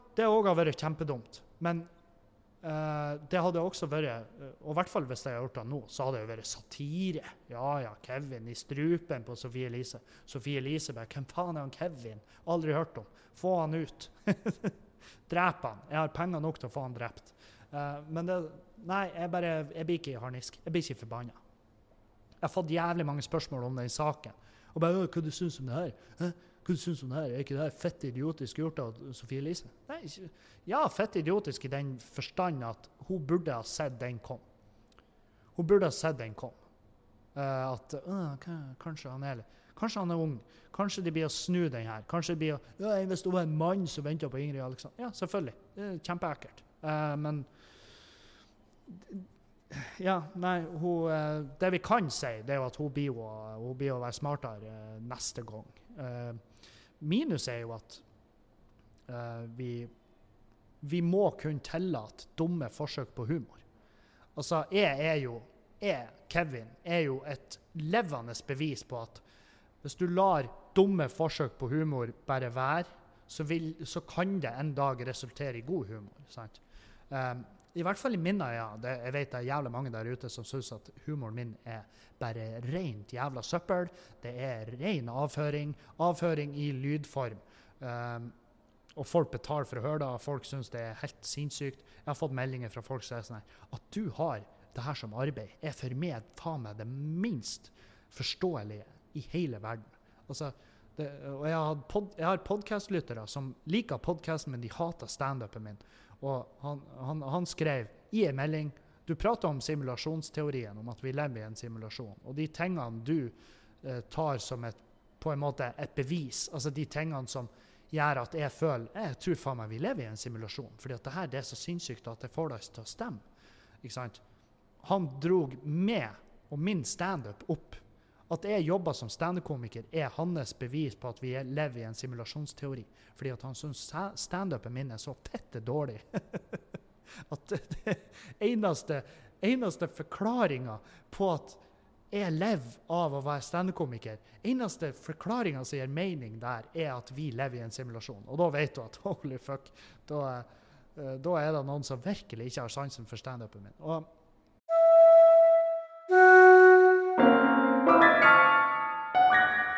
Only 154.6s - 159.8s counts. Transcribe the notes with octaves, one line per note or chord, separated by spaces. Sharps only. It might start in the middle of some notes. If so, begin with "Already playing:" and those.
E5
F#4
A#3 C4 C#4 F5
E4 C5 F5 B5 D6 E6
D#5 E6 G#6 A6 B6
A5 C#6 D#6 F6 C#7
F#5
D6 F#6 G#6 A#6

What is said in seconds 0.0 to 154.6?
det òg har vært kjempedumt. Men det hadde også vært, og i hvert fall hvis jeg hadde gjort det nå, så hadde det jo vært satire. Ja ja, Kevin i strupen på Sofie Elise. Sofie Elise bare Hvem faen er han Kevin? Aldri hørt om. Få han ut. Drep han. Jeg har penger nok til å få han drept. Uh, men det Nei, jeg bare Jeg blir ikke harnisk. Jeg blir ikke forbanna. Jeg har fått jævlig mange spørsmål om den saken. Og bare 'Hva du syns om det her?' Hæ? Du syns det her? Er ikke det her fett idiotisk gjort av Sofie Elise? Nei, ikke. ja, fett idiotisk i den forstand at hun burde ha sett den kom. Hun burde ha sett den kom. Uh, at uh, kanskje han er Kanskje han er ung. Kanskje de blir å snu den her. Kanskje de blir å ja, Hvis det var en mann som venta på Ingrid Alexander Ja, selvfølgelig. Det er kjempeekkelt. Uh, men ja, nei, hun, eh, Det vi kan si, det er jo at hun blir å, hun være smartere eh, neste gang. Minus er jo at uh, vi, vi må kunne tillate dumme forsøk på humor. Altså, jeg er jo jeg, Kevin, er jo et levende bevis på at hvis du lar dumme forsøk på humor bare være, så, vil, så kan det en dag resultere i god humor. sant? Um, i hvert fall i mine øyne. jeg vet det er jævlig mange der ute som syns at humoren min er bare rent jævla søppel. Det er ren avføring. Avføring i lydform. Um, og folk betaler for å høre det, og folk syns det er helt sinnssykt. Jeg har fått meldinger fra folk som er sånn her At du har det her som arbeid, er for meg faen meg det minst forståelige i hele verden. Altså, det, og jeg har, pod, har podkastlyttere som liker podkasten, men de hater standupen min. Og han, han, han skrev i en melding Du prater om simulasjonsteorien, om at vi lever i en simulasjon. Og de tingene du eh, tar som et, på en måte et bevis, altså de tingene som gjør at jeg føler jeg tror faen meg vi lever i en simulasjon. fordi at det her det er så sinnssykt at det får deg til å stemme. Ikke sant? Han drog med og min standup opp at jeg jobber som standup-komiker, er hans bevis på at vi lever i en simulasjonsteori. Fordi at han syns standupen min er så fette dårlig. at det eneste, eneste forklaringa på at jeg lever av å være standup-komiker, eneste forklaringa som gir mening der, er at vi lever i en simulasjon. Og da vet du at holy fuck, da, eh, da er det noen som virkelig ikke har sansen for standupen min. Og